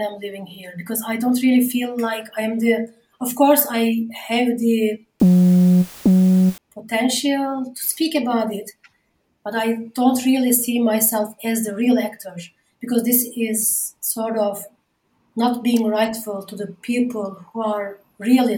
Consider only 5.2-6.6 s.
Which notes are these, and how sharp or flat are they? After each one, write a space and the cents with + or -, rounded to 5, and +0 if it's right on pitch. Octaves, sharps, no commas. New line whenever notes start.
F#3 -45
F#3 +5